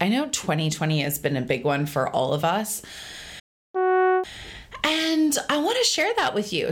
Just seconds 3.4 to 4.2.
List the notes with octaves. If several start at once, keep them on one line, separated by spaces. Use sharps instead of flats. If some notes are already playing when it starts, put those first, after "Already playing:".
F#4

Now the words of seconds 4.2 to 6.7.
And I want to share that with you.